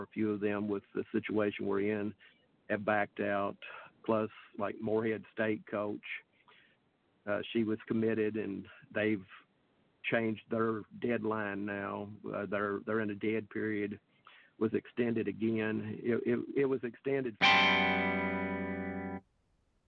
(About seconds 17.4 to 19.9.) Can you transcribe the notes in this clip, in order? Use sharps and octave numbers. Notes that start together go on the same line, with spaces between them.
F#2 G3 B3 G5 A5 C6